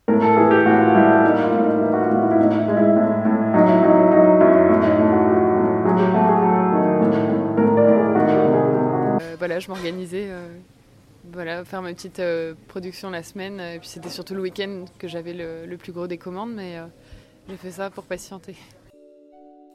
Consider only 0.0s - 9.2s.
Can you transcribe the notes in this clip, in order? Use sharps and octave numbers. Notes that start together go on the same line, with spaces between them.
A2 A#4
A4
E3 G#4
G4
A2 F#4
F4
G3 E4
A4
A#3 D#4
F4
A2
D#4
D#4
E3 E4
F#4
F4
A2
E4
E4
A2 D#4
E4
G#3
E4
A2
A2
F#3 D#4
E4
F#3 D#4
E4
F#3 D#4
F#2 E4
A2 E4
D#4
A3 E4
F#4
F3 G4
A2
F#3 G#4
G4
A3 F#4
G#4
F#3 A4
D#3
A2
A2
A2 A#4
D5
A2
G#4
D#3 F#4
G4
C3
G#4
C3 G4
F#4
G#3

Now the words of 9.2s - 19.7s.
voilà, je m'organisais. voilà, faire ma petite production la semaine. Et puis c'était surtout le week-end que j'avais le, plus gros des commandes, mais j'ai fait ça pour patienter.